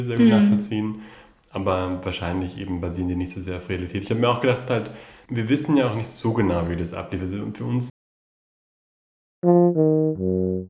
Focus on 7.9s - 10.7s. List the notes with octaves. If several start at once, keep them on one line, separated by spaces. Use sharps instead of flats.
F3
D#3
F#2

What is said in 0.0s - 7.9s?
sehr gut mhm. nachvollziehen, aber wahrscheinlich eben basieren die nicht so sehr auf Realität. Ich habe mir auch gedacht, halt, wir wissen ja auch nicht so genau, wie das ablief. Also für uns